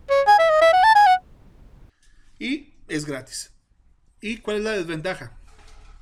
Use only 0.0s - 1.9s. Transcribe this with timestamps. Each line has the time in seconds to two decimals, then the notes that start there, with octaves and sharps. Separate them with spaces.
0.10 C#5
0.27 G#5
0.39 E5
0.49 D#5
0.61 E5
0.73 F#5
0.83 A5
0.95 G#5
1.06 F#5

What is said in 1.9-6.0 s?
Y es gratis. ¿Y cuál es la desventaja?